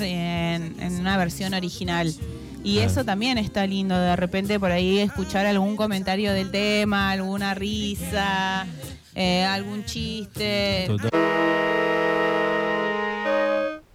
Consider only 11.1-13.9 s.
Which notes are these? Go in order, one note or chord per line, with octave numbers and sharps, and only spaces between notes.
E3 G#3 E4 A#4
A4
D#4 C#5